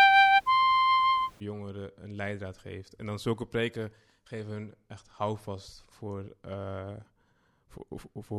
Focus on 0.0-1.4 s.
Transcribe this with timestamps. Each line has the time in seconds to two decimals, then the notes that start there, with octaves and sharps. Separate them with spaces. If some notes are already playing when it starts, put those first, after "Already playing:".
Already playing: G5
0.46 C6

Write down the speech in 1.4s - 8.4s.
jongeren een leidraad geeft. En dan zulke preken geven hun echt houvast voor, eh, voor,